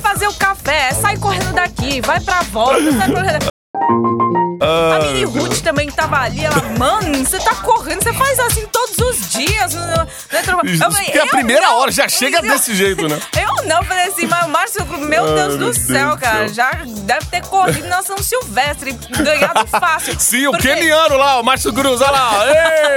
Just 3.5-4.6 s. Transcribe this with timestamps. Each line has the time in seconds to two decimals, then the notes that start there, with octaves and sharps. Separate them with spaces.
3.75 G5
3.81 A#5
3.89 A#2 C6
4.04 C6
4.10 A#2
4.20 C6
4.30 F3
4.35 A#5